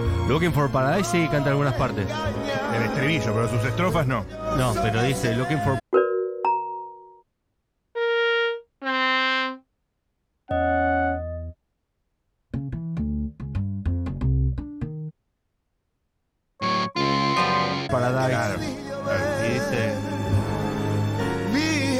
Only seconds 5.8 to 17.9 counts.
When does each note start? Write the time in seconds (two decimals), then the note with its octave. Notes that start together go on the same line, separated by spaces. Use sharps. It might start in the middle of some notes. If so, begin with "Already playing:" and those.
5.93 F#4 A#4 B4 D5
6.45 A#5
7.96 A#4
8.83 C4
10.51 E2 C#4 D#5 F#5
12.54 C#3
12.72 E3
12.97 D2
13.40 C#2
13.55 G2
13.85 F2
14.06 F#1
14.21 C2
14.58 D4
14.81 D#3
16.62 A2 F#3 C#5
16.96 C#2 C#3 F4 C6
17.36 F#2 F3 G3 B3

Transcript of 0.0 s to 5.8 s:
Looking for Paradise sí canta algunas partes. El estribillo, pero sus estrofas no. No, pero dice Looking for